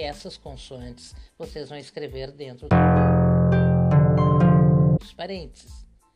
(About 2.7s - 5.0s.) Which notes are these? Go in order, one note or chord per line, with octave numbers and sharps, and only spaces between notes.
F1
G#4
G4
D3
C6
F3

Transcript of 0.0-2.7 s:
essas consoantes vocês vão escrever dentro